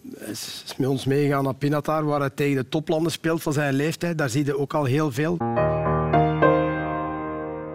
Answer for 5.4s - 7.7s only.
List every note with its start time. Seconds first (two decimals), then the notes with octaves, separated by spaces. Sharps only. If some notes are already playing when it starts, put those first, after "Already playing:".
Already playing: A#2
5.56 D#2 D#5
5.85 D#2
6.13 D#3 F5
6.42 D#3 C5